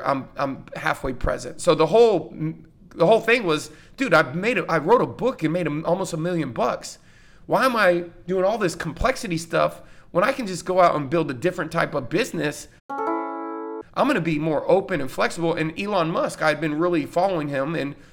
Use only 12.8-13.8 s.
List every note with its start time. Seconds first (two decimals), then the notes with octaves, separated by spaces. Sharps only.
12.89 C#4
12.98 A4
13.07 E4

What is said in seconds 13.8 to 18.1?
I'm going to be more open and flexible. And Elon Musk, I had been really following him, and